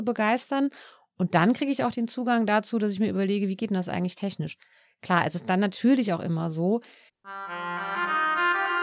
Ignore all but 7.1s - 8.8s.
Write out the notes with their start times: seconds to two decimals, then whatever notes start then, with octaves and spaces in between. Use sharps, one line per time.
7.26 G3
7.47 F3
7.78 G3
7.96 F4
8.06 D#4
8.36 F4
8.54 G4
8.66 F4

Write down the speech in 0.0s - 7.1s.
begeistern. Und dann kriege ich auch den Zugang dazu, dass ich mir überlege, wie geht denn das eigentlich technisch? Klar, es ist dann natürlich auch immer so.